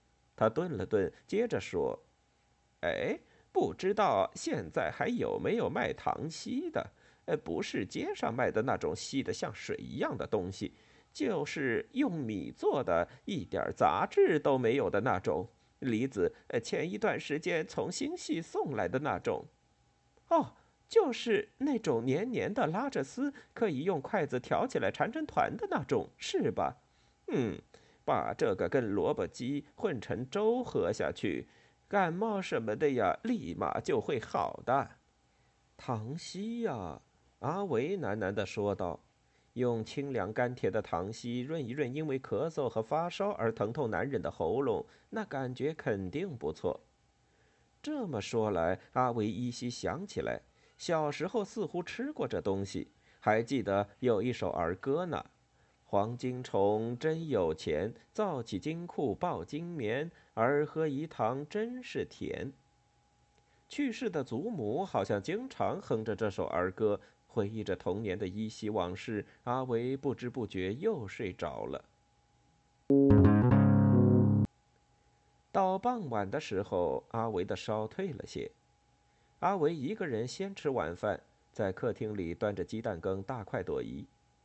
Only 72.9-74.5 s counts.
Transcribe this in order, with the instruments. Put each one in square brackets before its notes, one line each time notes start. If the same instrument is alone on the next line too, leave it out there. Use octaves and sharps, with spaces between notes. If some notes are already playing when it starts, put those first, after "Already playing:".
Already playing: [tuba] C#3
[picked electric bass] G#2
F#2
G#2
B2
G#2 C#3
[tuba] B2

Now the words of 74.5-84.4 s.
到傍晚的时候，阿维的烧退了些。阿维一个人先吃晚饭，在客厅里端着鸡蛋羹，大快朵颐。